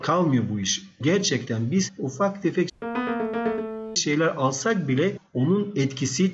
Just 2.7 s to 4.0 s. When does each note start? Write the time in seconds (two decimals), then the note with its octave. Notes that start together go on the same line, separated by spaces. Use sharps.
2.82 A#3
2.95 B3
3.07 A#3
3.20 A3
3.33 A#3
3.45 A3
3.58 A3